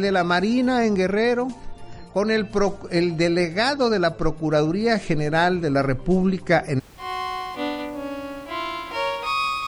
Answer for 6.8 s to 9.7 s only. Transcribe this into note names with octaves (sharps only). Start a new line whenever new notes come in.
F#4 C6
B3 D4
C#4
E4 F4
A#4 C#5
C#6 D#6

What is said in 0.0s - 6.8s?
de la Marina en Guerrero, con el, el delegado de la Procuraduría General de la República en